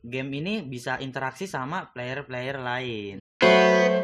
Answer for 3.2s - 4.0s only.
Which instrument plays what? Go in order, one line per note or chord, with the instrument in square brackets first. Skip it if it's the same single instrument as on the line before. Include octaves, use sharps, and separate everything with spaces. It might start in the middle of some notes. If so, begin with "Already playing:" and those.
[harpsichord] F#3 A3 [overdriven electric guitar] B3 [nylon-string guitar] F#4 [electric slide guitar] C5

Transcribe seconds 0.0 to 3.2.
game ini bisa interaksi sama player-player lain.